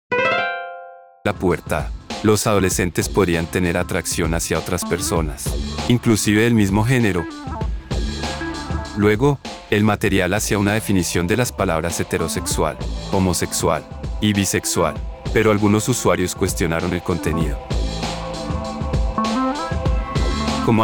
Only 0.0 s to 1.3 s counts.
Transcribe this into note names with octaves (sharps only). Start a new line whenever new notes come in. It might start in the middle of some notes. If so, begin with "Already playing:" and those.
B4
C5
E5
F5
G5